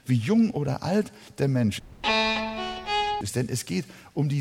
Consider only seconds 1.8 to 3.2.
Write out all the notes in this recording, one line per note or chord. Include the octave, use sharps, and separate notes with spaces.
A3
F#4
G#4